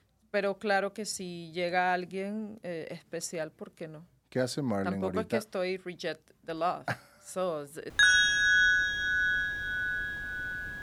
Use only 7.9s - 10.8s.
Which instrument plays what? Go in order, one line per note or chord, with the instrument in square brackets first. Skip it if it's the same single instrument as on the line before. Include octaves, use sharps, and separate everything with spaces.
[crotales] F#6 G#6